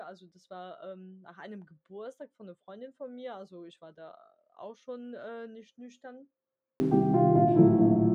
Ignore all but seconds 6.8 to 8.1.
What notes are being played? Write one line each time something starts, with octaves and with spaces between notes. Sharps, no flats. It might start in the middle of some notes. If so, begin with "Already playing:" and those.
Already playing: C2 C3 D#3 G3
C2 G4
C3 D#3 G3 F4
A#1 F4
A2 F#3 A3 E4
A#1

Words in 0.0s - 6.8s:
Also das war ähm, nach einem Geburtstag von einer Freundin von mir. Also ich war da auch schon äh, nicht nüchtern.